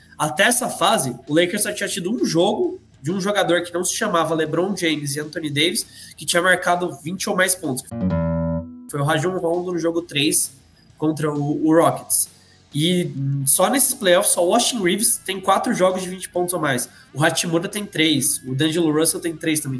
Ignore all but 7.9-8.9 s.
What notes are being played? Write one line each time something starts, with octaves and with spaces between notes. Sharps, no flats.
A#2
F#2
E2